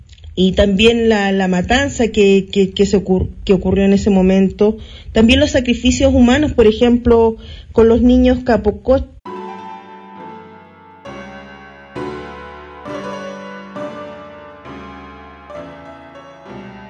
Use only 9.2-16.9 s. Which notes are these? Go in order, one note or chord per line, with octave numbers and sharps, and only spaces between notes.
G2 F#3 A3 B5
A5
G5
A5
F#2 E3 A3
C#2 C#3 G3 C#5
D2 D3 F#3 A3 B4
G2 D3 G3 D5
C#5
B4
C#5
F#2 D3 A3 D5
D2 C#3 G3
D5
E2 C#3 E3 E5
E5
C#5
C#2 B2 G3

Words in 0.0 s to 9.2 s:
y también la, la matanza que, que, que, se que ocurrió en ese momento. También los sacrificios humanos, por ejemplo, con los niños